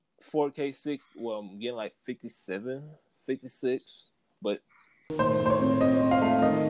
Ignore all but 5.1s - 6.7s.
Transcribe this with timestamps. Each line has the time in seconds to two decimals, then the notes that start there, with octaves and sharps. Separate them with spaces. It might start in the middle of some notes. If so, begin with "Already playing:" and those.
Already playing: D#3
5.19 A2 C5
5.40 A2
5.46 C5
5.50 C#5
5.60 C4
5.80 C4 D#5
6.01 C4
6.11 F5
6.22 A3
6.42 D#3 D#5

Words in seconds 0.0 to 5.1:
4K six. Well, I'm getting like 57, 56, but